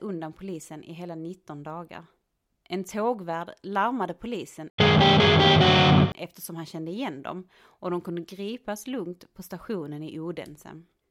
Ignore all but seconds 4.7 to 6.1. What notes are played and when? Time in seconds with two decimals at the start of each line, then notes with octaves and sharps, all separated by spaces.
4.80 F#2 D#3 G#3 G#4
5.00 G4
5.20 F#2 D#3 F#3 G#4
5.40 G4
5.61 F#2 D3 F#3 F#4